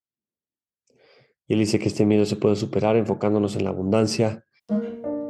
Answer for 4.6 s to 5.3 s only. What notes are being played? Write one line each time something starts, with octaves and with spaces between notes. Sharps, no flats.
G#3 A#3
A#3
D4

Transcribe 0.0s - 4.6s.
Y él dice que este miedo se puede superar enfocándonos en la abundancia,